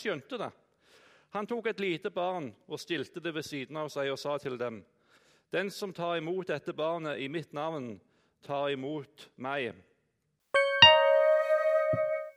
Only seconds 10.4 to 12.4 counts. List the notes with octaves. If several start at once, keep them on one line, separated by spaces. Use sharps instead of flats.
C#5 G6 C#7
D#5 A#5